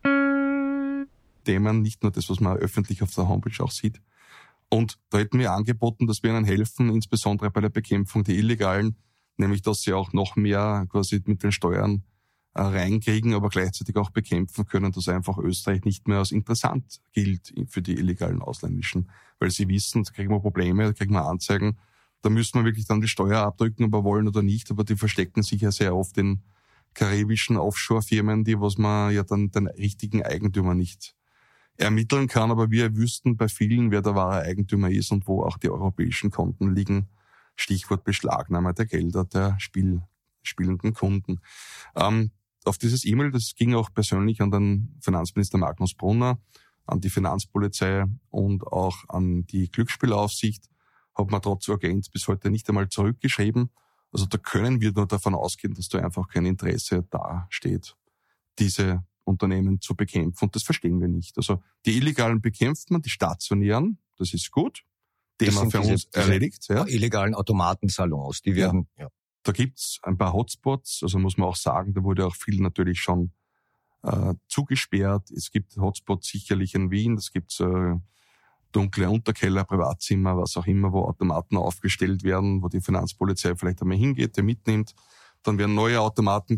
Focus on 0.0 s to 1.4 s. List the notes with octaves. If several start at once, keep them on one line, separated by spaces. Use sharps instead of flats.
C#4